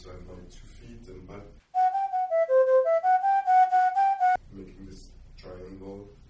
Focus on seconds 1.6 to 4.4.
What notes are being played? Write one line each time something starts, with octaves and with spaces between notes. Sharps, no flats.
F#5
G5
F#5
E5
C5
C5
E5
F#5
G5
F#5
F#5
G5
F#5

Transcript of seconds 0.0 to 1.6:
So I have my two feet and butt